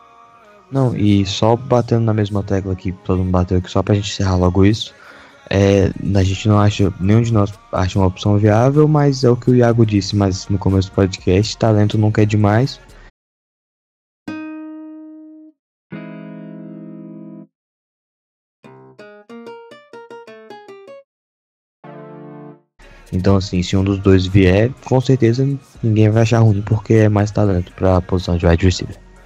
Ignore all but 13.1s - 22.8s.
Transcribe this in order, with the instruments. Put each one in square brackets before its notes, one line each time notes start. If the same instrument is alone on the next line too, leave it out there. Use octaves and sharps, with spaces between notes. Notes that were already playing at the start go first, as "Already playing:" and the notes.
[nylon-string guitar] D#4
[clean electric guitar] E3 G#3 C4 D#4 E4
[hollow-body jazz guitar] C2
G#3
A#3
A#4
D5
A#4
A#4
A3
G#4
G4
C#5
[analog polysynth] D3 F3 A3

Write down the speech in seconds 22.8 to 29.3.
Então assim, se um dos dois vier, com certeza ninguém vai achar ruim porque é mais talento para a posição de wide receiver.